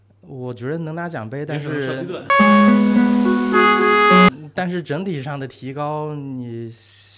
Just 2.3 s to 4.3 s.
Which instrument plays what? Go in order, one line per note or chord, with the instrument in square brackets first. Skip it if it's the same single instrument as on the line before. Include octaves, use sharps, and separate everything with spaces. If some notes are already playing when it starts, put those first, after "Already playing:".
Already playing: [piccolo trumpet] C#5
[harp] G#3
B3
B3
F#4
[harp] F#4 [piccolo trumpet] G#4
[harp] F#4 [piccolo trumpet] G#4
[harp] F#3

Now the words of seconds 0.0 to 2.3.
我觉得能拿奖杯，但是